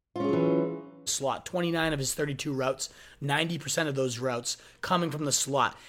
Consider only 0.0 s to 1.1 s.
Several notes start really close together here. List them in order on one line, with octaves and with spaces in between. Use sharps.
F4 C#4 G#4 F#3 E3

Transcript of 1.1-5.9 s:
slot. 29 of his 32 routes, 90% of those routes coming from the slot.